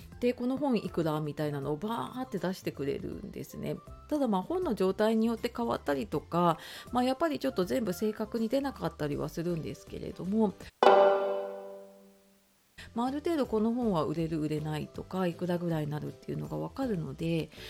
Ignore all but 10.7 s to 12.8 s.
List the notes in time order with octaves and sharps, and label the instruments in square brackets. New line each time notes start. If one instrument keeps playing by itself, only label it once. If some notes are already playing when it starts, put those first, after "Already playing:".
[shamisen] G3 B4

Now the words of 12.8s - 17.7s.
まあ、ある程度この本は売れる売れないとかいくらぐらいになるっていうのが分かるので